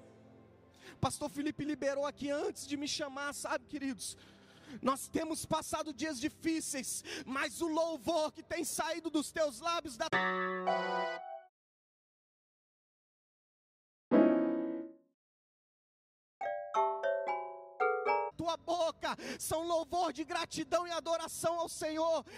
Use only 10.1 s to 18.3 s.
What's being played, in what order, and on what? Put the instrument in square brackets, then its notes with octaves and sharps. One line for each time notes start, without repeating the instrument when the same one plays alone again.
[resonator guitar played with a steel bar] F#3 [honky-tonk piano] F#4 D6 [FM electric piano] G#6 A6 B6
[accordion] F3 B4 B5 [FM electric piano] E5 G5 [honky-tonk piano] F#5
[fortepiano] E3 F3 B3 C#4 D#4 E4
[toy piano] D5 F5 G5
G4 E5 A5 C#6 E6
C5 C#5 E5
F#4 G#5 B5
G#4 A4 B4 F#5
G#4 A#4 D5 G#5 A#5